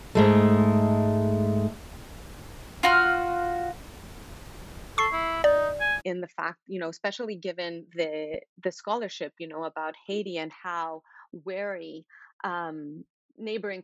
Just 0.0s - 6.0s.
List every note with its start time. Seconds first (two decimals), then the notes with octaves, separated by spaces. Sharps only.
0.15 G#2 G#3 A3
2.83 F4 F#4 F6
4.98 A4 C#6 C7
5.12 E4
5.44 D#4 D5
5.80 G#5